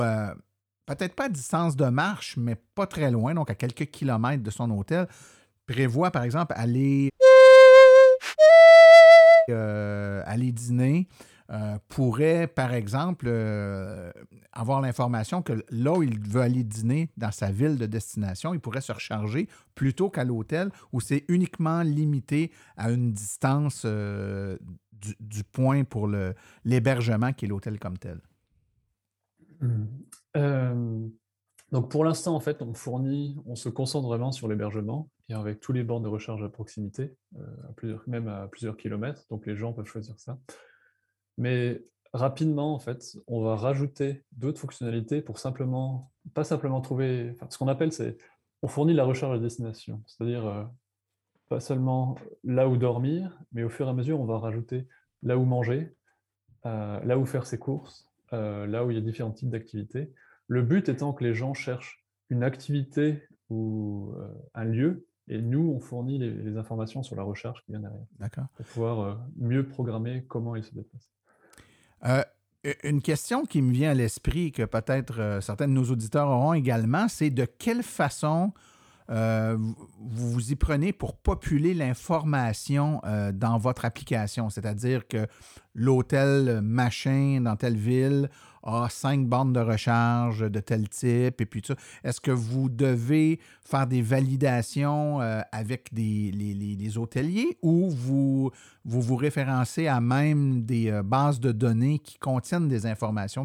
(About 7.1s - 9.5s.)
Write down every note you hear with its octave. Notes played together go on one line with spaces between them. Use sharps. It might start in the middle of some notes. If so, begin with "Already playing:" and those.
C5
D#5
E5